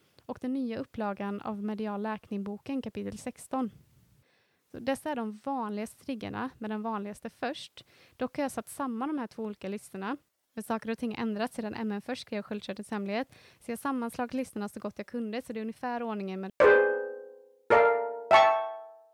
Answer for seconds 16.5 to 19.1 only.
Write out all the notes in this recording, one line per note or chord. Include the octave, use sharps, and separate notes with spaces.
G#4 B4 C5 D5
A4 A#4 D5 F5
E5 G5 A5 C#6